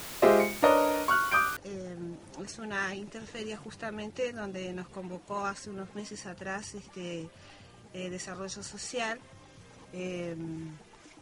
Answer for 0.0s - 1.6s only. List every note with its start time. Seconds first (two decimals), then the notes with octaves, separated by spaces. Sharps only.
0.22 G#3 F4 G4 C5 D#5 E5
0.40 C#7
0.62 D4 A#4 B4 C#5 D#5
1.08 C#6 F6 F#6
1.31 D6 D#6 G6 D7